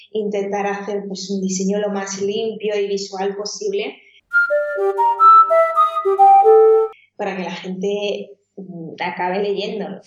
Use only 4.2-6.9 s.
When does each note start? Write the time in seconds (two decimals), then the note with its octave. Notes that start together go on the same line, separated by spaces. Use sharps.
4.33 F6
4.50 D5
4.77 G4
4.98 A#5
5.19 E6
5.50 E5
5.75 D#6
6.03 G4
6.18 G5
6.44 A4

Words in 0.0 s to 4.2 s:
intentar hacer pues, un diseño lo más limpio y visual posible